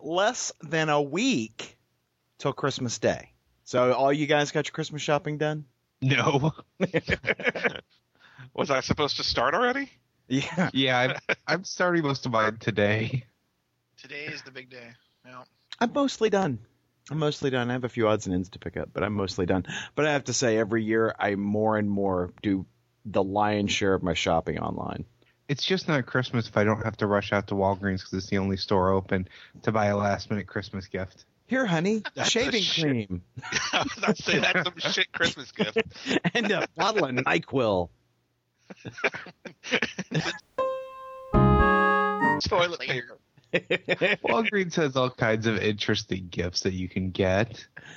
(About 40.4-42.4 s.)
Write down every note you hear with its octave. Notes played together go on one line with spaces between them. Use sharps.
C5
C2 G#3 D#4 F4 G#4
G3 C#5
G2 D3 A#5